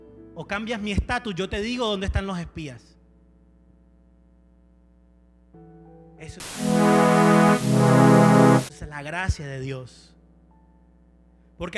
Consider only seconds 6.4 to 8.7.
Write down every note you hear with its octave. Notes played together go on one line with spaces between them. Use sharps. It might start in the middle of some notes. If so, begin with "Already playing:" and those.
E3 G#3 B3
C3 E3 G#3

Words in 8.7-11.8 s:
es la gracia de Dios. Porque